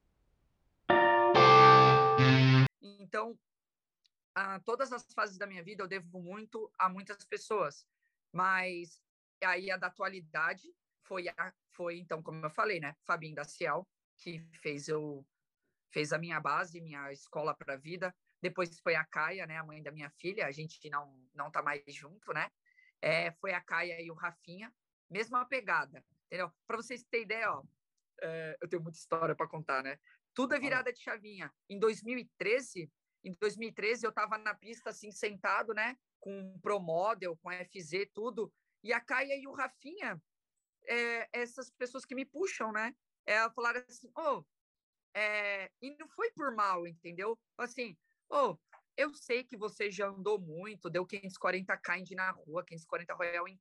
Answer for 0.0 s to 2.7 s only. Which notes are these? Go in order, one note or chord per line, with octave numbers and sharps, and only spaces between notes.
F4 D5 A#5
C2 A4 C5 G5 D6
C3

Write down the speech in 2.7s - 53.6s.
Então, a todas as fases da minha vida eu devo muito a muitas pessoas, mas aí a da atualidade foi, a, foi então, como eu falei, né, Fabinho da Ciel, que fez eu fez a minha base, minha escola para a vida. Depois foi a Caia, né, a mãe da minha filha. A gente não não tá mais junto, né? É, foi a Caia e o Rafinha, mesma pegada, entendeu? Para vocês terem ideia, ó, é, eu tenho muita história para contar, né? Tudo é virada de chavinha. Em 2013, em 2013 eu estava na pista assim sentado, né, com Pro Model, com FZ, tudo. E a Caia e o Rafinha, é, essas pessoas que me puxam, né? É, falaram assim, oh, é, e não foi por mal, entendeu? Assim, oh, eu sei que você já andou muito, deu 540 kind na rua, 540 Royal em